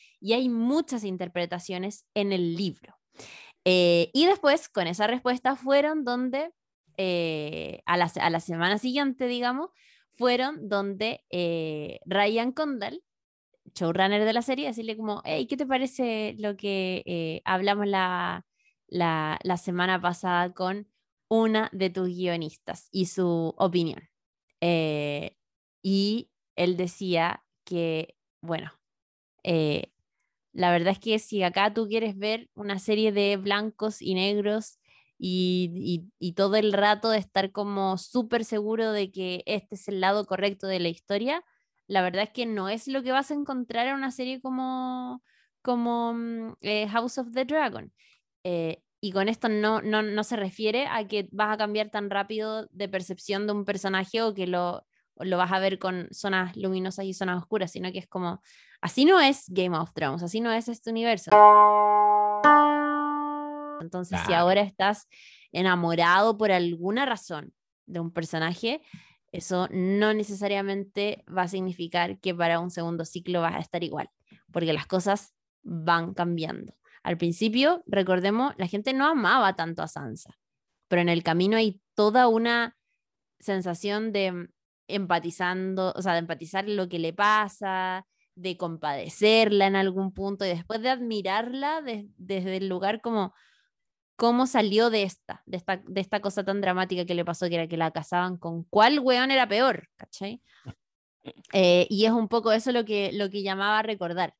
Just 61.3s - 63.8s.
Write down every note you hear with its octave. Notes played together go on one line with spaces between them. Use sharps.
G#3
D4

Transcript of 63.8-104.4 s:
Entonces, si ahora estás enamorado por alguna razón de un personaje, eso no necesariamente va a significar que para un segundo ciclo vas a estar igual, porque las cosas van cambiando. Al principio, recordemos, la gente no amaba tanto a Sansa, pero en el camino hay toda una sensación de empatizando, o sea, de empatizar lo que le pasa, de compadecerla en algún punto y después de admirarla desde el lugar como cómo salió de esta, de esta, de esta cosa tan dramática que le pasó, que era que la casaban con cuál weón era peor, ¿cachai? Eh, y es un poco eso lo que, lo que llamaba a recordar.